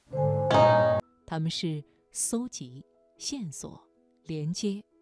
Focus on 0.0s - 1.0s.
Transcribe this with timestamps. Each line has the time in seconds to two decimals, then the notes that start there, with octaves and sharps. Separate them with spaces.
0.13 G#2 D3 C5 G#5
0.51 G2 A#2 C#4 D#4 D#5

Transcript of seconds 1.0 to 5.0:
它们是搜集、线索、连接、